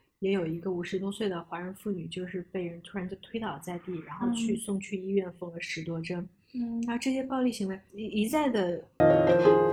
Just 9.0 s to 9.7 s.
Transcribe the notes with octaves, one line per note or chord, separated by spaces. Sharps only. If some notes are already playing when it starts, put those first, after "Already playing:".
Already playing: F2 A#2 D#3 D#5 F5
C#5
F3 C5
G#4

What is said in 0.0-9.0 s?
也有一个五十多岁的华人妇女，就是被人突然就推倒在地，然后去嗯送去医院缝了十多针。嗯然后这些暴力行为一一再的